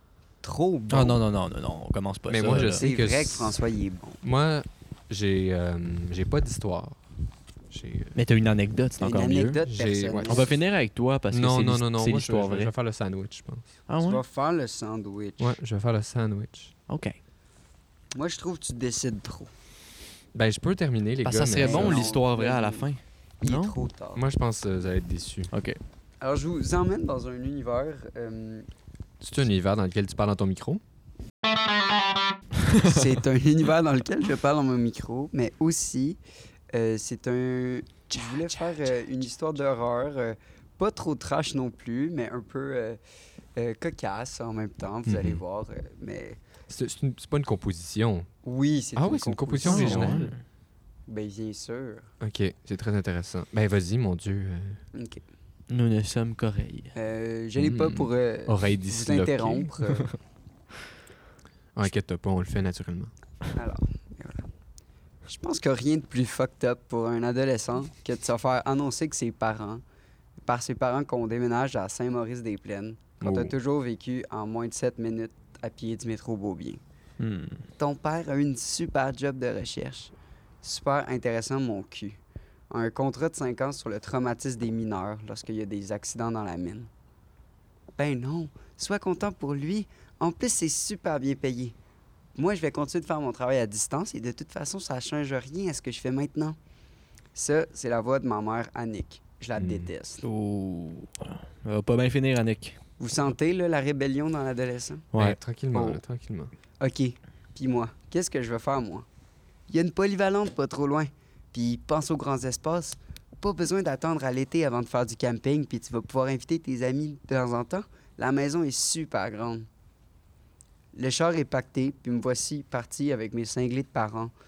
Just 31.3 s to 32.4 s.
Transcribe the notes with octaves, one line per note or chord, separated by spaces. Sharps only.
A3
A3
G#3
G3
G#3
G3
G3